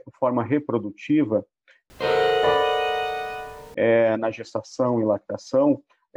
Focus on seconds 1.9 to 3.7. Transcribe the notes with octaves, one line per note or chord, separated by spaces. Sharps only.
A4 A#4 C5 D#5 F#5
D5 B5